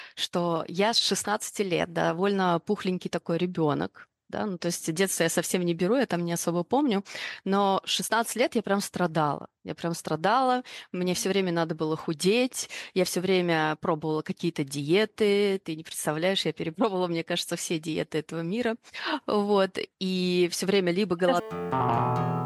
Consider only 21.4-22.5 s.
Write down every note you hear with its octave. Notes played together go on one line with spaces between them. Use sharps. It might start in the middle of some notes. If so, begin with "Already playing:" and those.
Already playing: A3
F2
F2 C3
B2
A#2
B2 E3
E2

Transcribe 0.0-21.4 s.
что я с 16 лет довольно пухленький такой ребенок, да, ну то есть детство я совсем не беру, я там не особо помню, но 16 лет я прям страдала. Я прям страдала, мне все время надо было худеть, я все время пробовала какие-то диеты, ты не представляешь, я перепробовала, мне кажется, все диеты этого мира, вот, и все время либо голодала.